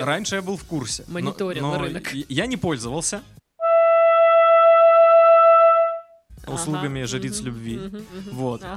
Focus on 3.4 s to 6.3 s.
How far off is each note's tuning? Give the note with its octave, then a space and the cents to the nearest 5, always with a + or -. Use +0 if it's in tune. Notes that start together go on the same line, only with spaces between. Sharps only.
E5 +15